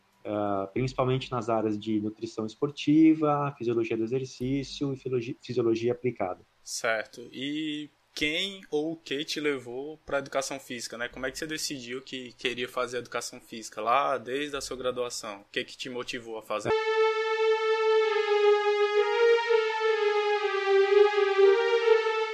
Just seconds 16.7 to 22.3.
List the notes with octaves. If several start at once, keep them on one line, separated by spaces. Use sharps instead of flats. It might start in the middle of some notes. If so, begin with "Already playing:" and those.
Already playing: A4
G#4
A#4
A4
G#4
G4
G#4
G4
A#4
A4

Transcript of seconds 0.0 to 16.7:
principalmente nas áreas de nutrição esportiva, fisiologia do exercício e fisiologia aplicada. Certo. E quem ou o que te levou para a educação física, né? Como é que você decidiu que queria fazer educação física lá desde a sua graduação? O que que te motivou a fazer?